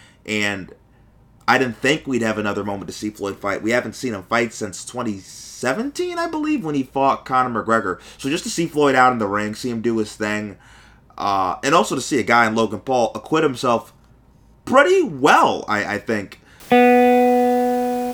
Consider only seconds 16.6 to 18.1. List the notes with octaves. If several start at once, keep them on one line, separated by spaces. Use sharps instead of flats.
B3